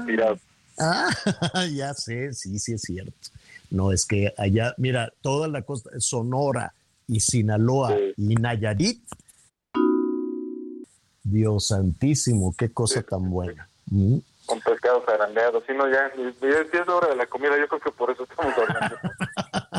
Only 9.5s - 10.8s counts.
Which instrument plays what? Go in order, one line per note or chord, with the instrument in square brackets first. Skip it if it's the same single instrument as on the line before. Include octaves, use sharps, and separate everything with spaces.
[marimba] B3 C#4 D#4 F4 F#4